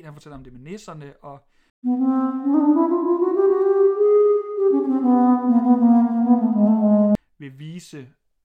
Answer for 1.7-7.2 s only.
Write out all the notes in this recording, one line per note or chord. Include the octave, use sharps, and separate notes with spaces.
B3
C4
C#4
D#4
D4
E4
F4
F4
F#4
G4
F#4
G4
G#4
G4
C#4
C#4
C4
B3
A#3
B3
A#3
A#3
B3
A3
G#3
A3
G#3